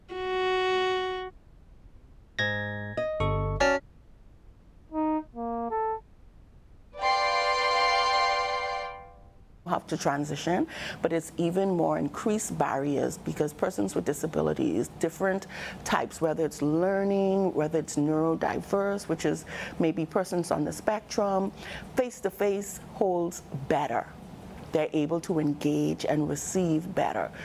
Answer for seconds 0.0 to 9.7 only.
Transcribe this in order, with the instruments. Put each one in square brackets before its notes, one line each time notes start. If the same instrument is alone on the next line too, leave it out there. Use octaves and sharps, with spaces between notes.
[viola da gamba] F#4
[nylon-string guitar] G#2 [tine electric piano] G#6 A#6
[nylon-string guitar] D#5
[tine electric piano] G1 A4 C#6
[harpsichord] C#4 [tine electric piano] F#4 A5 F6 [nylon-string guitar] D5
[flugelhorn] D#4
A#3
A4
[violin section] B4 D5 F5 G5 C6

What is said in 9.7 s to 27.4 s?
have to transition, but it's even more increased barriers because persons with disabilities, different types, whether it's learning, whether it's neurodiverse, which is maybe persons on the spectrum, face to face holds better they're able to engage and receive better.